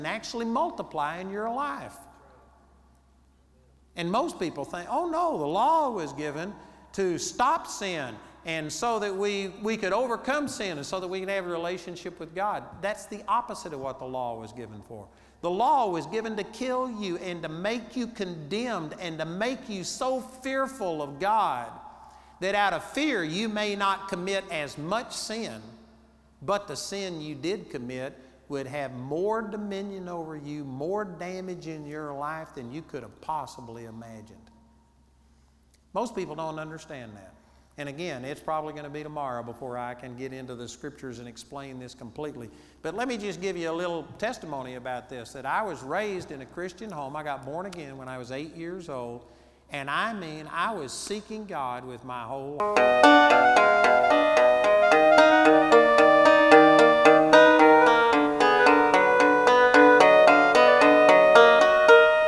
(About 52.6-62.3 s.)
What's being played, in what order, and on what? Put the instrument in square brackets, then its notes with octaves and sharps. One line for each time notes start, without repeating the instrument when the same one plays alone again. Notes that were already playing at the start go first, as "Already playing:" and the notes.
Already playing: [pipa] G#3
[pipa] B2 [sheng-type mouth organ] D#5
[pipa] D4 [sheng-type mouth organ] F#5
[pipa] B2 [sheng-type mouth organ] F5
[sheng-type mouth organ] F#5
[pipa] G#3 [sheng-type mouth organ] F5
[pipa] B2
[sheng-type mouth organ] F5
[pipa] D4 [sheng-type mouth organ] D#5
[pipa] B2
G#3
[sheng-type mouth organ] F5
[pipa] D#3 [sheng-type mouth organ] D#5
[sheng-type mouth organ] F5
[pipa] D#4
[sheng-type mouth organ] F#5
[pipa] D#3
[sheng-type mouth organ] D5
D#5
[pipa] A#3 [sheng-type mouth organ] D5
[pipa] D#3
D#4
D#3
A#3
D#3
[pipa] D#4 [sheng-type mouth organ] B4
[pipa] D#3 [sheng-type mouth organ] A#4
[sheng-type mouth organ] B4
[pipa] A#3 [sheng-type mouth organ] A#4
[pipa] D3
[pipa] B3 [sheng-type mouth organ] G#4
[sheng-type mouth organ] B4
[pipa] D3 [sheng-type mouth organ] A#4
[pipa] F#3 [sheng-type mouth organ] B4
[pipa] D3
B3
[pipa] D3 [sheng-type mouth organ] B4
[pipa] F#3 [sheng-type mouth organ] D#5
[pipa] D3 [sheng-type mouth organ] F5
[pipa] B3 [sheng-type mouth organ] D#5
[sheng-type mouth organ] D5
[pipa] D3 [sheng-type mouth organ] D#5
[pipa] F#3
A#3
F#4
A#4